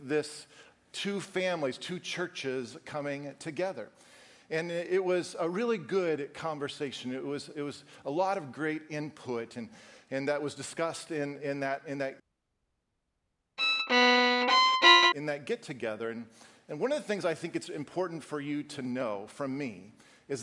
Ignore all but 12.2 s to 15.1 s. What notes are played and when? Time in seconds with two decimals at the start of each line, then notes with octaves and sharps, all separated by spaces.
13.58 E6
13.89 B3
14.49 C6
14.82 F4 B5